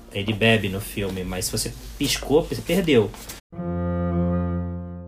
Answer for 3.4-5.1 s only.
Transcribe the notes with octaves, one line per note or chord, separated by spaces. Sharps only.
F2 F3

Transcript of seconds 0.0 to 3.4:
Ele bebe no filme, mas se você piscou, você perdeu.